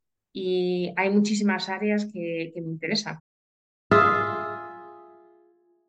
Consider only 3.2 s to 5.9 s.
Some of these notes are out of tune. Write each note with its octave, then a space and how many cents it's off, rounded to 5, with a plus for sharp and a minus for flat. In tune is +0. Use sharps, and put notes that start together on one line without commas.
F4 +0 G#4 +0 E5 +0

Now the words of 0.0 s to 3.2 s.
y hay muchísimas áreas que, me interesan.